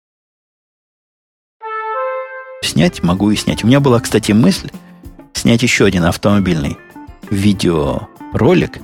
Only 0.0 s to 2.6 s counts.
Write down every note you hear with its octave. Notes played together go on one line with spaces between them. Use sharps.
A4
C5